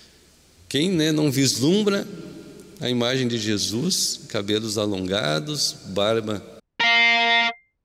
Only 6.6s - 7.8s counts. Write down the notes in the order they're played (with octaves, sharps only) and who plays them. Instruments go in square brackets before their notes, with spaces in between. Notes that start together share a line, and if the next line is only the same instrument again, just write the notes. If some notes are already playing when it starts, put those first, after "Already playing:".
[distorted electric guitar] A#4 F5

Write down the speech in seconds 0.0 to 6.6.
Quem né, não vislumbra a imagem de Jesus, cabelos alongados, barba